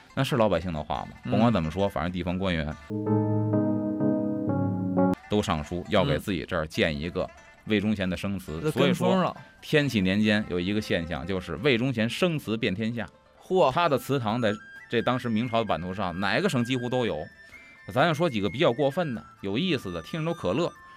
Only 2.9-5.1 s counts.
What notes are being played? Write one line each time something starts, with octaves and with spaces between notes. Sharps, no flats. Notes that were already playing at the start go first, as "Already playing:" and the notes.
Already playing: A2 G#3 D#4 A4
A2 G#3 D#4 A4
C#3 G#3 B3 D#4
C#3 G#3 B3 D#4
G#2 F#3 C#4
F#3 C#4